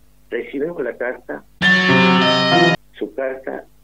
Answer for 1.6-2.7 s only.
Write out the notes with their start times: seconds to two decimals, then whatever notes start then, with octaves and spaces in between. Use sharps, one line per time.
1.62 F#3 A6 G7
1.88 C3
2.21 D#5
2.51 E3 F4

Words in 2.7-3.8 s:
su carta,